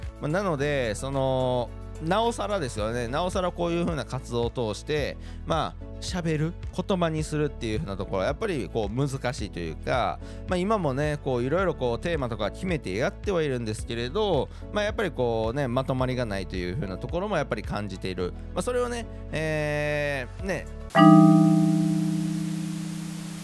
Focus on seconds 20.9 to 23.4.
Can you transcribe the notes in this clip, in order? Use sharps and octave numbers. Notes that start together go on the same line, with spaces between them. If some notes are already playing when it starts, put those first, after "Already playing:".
E3 G3 D4 D#4